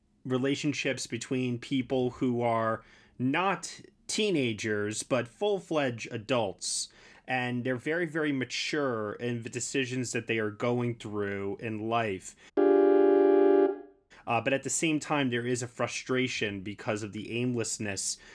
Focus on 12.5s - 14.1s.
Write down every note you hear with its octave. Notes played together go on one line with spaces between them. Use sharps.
D4 F4 G4 G#4